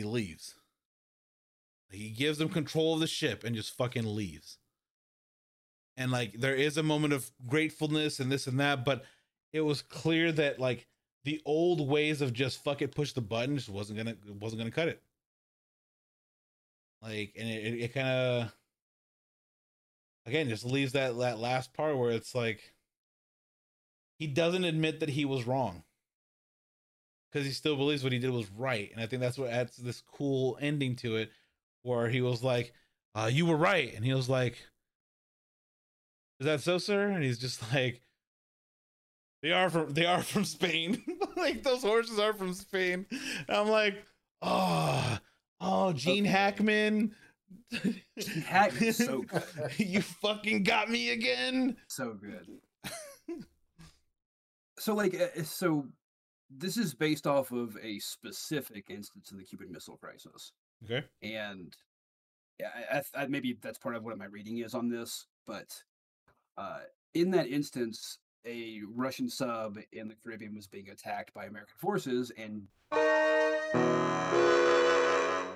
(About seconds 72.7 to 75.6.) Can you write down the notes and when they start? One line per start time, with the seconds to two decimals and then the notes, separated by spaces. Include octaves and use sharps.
72.92 D#4 A#4 D#5 A5 C#6
73.74 F#2 B2 E3
74.32 F4 G#4 B4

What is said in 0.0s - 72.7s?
leaves. He gives them control of the ship and just fucking leaves. And like, there is a moment of gratefulness and this and that, but it was clear that like the old ways of just fuck it, push the button just wasn't gonna wasn't gonna cut it. Like, and it, it, it kind of again just leaves that that last part where it's like he doesn't admit that he was wrong because he still believes what he did was right, and I think that's what adds this cool ending to it, where he was like, uh, "You were right," and he was like, "Is that so, sir?" And he's just like they are from they are from Spain. like those horses are from Spain. And I'm like, oh, oh, Gene. Hackman. Gene Hackman, so good. you fucking got me again. So good. so like, uh, so this is based off of a specific instance of the Cuban Missile Crisis. Okay. And yeah, I, I, maybe that's part of what my reading is on this, but uh, in that instance, a Russian sub in the Caribbean was being attacked by American forces and